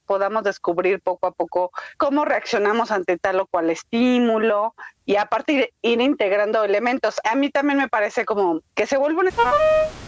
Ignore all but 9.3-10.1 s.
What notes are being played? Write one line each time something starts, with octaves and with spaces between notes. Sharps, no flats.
A#4
B3
D5
D#5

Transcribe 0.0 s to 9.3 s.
podamos descubrir poco a poco cómo reaccionamos ante tal o cual estímulo y a partir ir integrando elementos. A mí también me parece como que se vuelve una